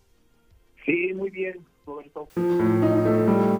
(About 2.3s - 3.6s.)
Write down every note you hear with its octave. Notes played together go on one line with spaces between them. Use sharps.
F3
A2
D#4
A3
G3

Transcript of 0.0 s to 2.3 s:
Sí, muy bien, Roberto.